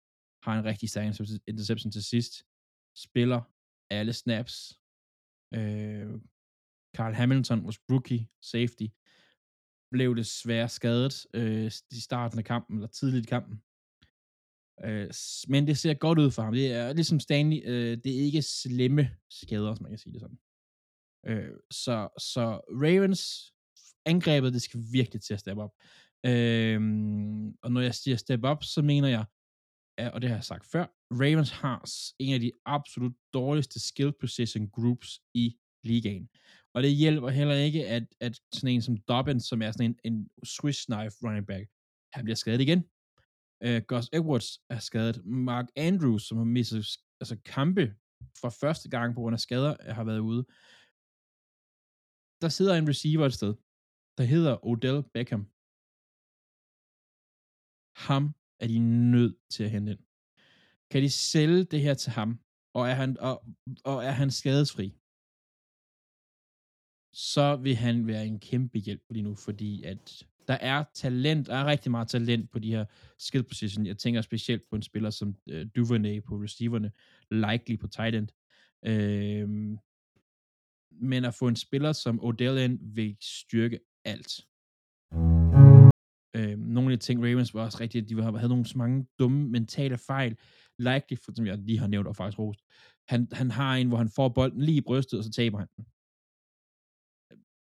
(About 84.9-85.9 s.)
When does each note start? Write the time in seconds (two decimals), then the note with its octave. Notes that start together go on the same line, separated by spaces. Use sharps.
85.14 E2
85.53 A2 C#3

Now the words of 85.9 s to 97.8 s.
Øh, nogle af de ting, Ravens var også rigtigt, de havde nogle så mange dumme mentale fejl. Likely, for, som jeg lige har nævnt og faktisk rost. Han, han har en, hvor han får bolden lige i brystet, og så taber han den.